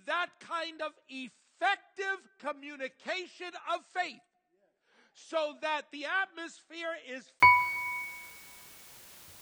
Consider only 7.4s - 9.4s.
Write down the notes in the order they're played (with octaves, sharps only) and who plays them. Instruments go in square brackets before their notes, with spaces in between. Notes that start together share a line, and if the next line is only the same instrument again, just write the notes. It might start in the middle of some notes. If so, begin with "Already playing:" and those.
[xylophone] B5 [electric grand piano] C#7